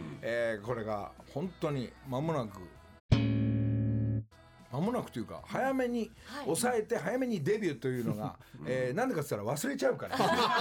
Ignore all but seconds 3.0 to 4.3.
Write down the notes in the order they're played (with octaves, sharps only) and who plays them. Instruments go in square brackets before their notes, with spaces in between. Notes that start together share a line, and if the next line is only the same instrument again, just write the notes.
[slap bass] D2 A2 G#3 C#4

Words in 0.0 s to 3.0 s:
えーこれが本当に間もなく